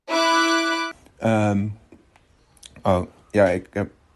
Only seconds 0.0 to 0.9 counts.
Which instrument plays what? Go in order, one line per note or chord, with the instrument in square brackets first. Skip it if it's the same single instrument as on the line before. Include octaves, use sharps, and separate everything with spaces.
[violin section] E4 D6 F#6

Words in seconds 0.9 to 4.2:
Ehm, oh, ja, ik heb